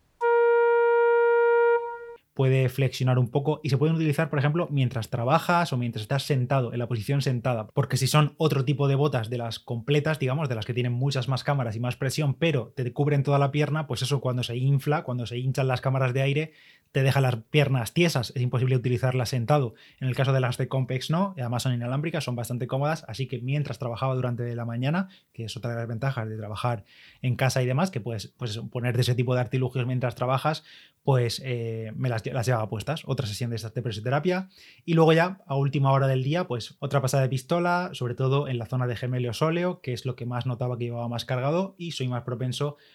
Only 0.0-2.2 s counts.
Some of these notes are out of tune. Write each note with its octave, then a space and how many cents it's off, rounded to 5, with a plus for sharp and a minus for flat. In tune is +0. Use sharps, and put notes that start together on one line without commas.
A#4 +20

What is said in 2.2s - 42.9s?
puede flexionar un poco y se pueden utilizar, por ejemplo, mientras trabajas o mientras estás sentado, en la posición sentada, porque si son otro tipo de botas de las completas, digamos, de las que tienen muchas más cámaras y más presión, pero te cubren toda la pierna, pues eso cuando se infla, cuando se hinchan las cámaras de aire, te deja las piernas tiesas, es imposible utilizarlas sentado. En el caso de las de Compex no, además son inalámbricas, son bastante cómodas, así que mientras trabajaba durante la mañana, que es otra de las ventajas de trabajar en casa y demás, que puedes pues, ponerte ese tipo de artilugios mientras trabajas, pues eh, me las, llevaba puestas. Otra sesión de estas de presoterapia. Y luego ya, a última hora del día, pues otra pasada de pistola, sobre todo en la zona de gemelio sóleo, que es lo que más notaba que llevaba más cargado y soy más propenso